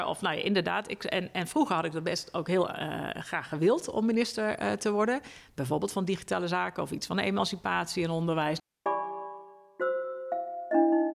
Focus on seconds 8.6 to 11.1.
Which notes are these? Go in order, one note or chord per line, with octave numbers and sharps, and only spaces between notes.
G4 D5 G#5 B5 C#6 D6
F#4 C5 E6
F5
D4 E4 D#5
D#4